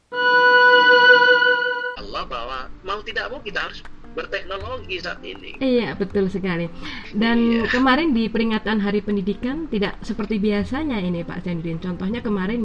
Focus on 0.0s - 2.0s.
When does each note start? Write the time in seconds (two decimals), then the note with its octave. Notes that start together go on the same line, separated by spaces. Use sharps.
0.15 B4 F#6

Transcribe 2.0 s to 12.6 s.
Allah bahwa mau tidak mau kita harus berteknologi saat ini. Iya, betul sekali. Dan iya. kemarin di peringatan Hari Pendidikan tidak seperti biasanya ini Pak Zainuddin. Contohnya kemarin